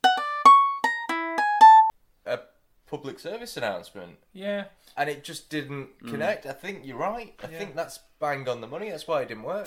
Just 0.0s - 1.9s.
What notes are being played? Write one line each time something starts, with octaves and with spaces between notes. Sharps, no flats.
F#5
D5
C#6
A#5
E4
G#5
A5